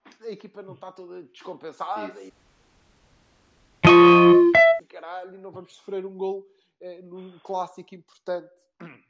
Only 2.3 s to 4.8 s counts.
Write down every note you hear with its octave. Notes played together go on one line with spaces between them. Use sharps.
F3 F4 D#5 C#6
E5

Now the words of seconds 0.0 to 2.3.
a equipa não está toda descompensada Isso.